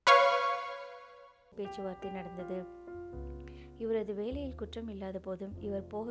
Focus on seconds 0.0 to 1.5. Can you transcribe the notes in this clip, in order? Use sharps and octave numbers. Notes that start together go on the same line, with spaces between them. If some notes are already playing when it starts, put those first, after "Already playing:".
B4 C#5 F5 C#6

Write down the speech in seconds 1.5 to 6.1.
பேச்சுவார்த்தை நடந்தது. இவரது வேலையில் குற்றம் இல்லாத போதும் இவர் போக